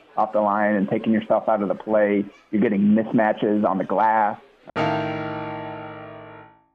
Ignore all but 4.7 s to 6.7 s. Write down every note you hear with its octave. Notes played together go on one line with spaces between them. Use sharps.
A1 D#3 D#4 E4 F5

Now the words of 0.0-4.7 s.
off the line and taking yourself out of the play. You're getting mismatches on the glass,